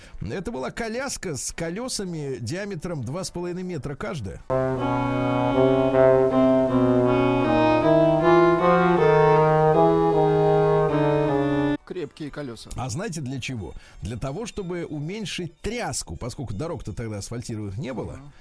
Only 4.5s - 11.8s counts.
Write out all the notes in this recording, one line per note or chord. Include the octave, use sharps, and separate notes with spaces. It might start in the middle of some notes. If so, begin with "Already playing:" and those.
Already playing: C3
B2 C#4
C3
C3
C3 C4
B2 C4
C#4
A#2 D#4
D#3 E4
E3 F4
F3 F#4
D#3 A4
A#4
E3 G#4
D#3
D3 D#4
C#3 D4